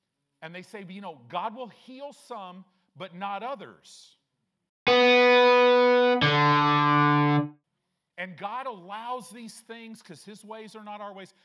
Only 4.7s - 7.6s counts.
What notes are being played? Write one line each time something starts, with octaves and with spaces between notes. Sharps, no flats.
B3
D3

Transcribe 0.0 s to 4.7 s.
And they say, you know, God will heal some, but not others.